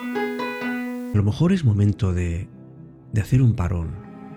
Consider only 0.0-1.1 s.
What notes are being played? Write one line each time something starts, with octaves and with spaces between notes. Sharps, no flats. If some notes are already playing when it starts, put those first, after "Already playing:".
Already playing: B3
G#4
B4
B3